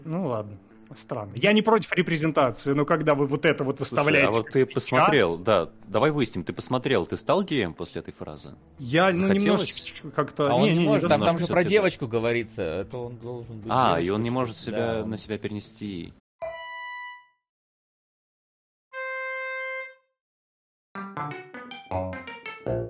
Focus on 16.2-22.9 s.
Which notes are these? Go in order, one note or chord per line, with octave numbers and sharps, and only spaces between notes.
E5 B5
C5
G3
D3
F#4
B3
G5
F#2
C4
A#4
A4
A#1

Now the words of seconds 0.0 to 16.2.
Ну, ладно. Странно. Я не против репрезентации, но когда вы вот это вот выставляете... Слушай, а вот ты посмотрел, да, давай выясним, ты посмотрел, ты стал геем после этой фразы? Я, ну, немножечко как-то... А он не, не, может, там, там же про девочку говорится, это он должен быть... А, и он не может себя, да. на себя перенести.